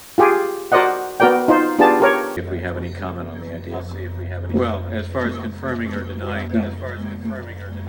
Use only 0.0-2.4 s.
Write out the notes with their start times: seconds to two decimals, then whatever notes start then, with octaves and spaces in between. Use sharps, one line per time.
0.18 F4 G4 G#4
0.72 F#4 A#4 C5 D5 D#5 F#5
1.20 B3 F#4 A#4 D5 G5
1.48 D#4 F4 C5
1.78 B3 D4 F4 G4 G#4 A5
2.00 G4 A#4 C#5